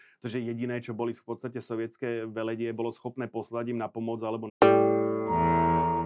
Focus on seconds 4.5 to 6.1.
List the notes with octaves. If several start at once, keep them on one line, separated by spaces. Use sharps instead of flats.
A2 G3
E2 A#5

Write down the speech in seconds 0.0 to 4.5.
že jediné, čo boli v podstate sovietské veledie, bolo schopné poslať im na pomoc alebo